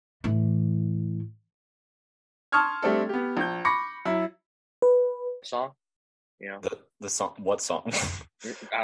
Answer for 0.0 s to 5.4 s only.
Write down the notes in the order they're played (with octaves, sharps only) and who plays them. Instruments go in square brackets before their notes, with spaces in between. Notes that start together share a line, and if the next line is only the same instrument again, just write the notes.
[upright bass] A2 E3
[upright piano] A5 C6 C#6 D#6 F6 G#6
G3 A3 C4 D4 A4
B3 G4
A#1 G6
B5 C#6 D6 A#6 C#7
F#2 E4
[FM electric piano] B4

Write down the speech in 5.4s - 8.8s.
song? You know, The the song. What song? I